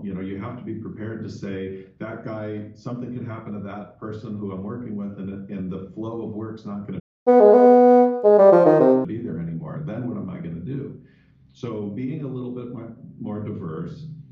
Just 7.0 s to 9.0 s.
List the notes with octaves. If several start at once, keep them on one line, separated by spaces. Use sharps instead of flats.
B3
G#3
B3
G#3
G3
F3
D#3
C3